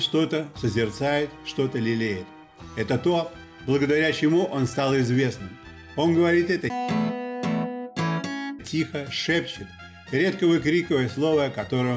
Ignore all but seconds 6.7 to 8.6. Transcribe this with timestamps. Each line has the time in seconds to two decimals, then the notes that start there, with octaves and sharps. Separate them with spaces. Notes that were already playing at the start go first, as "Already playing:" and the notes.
Already playing: B3
6.88 E2 B2 A3
7.43 E2 B2 A3
7.96 E2 E3 A3 C#4
8.24 C#4